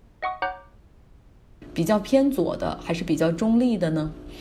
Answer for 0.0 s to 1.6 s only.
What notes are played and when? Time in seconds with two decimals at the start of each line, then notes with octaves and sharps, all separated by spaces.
0.23 D#5 F#5 C#6 D#6
0.42 C#5 F#5 A#5 D6 F#6 G6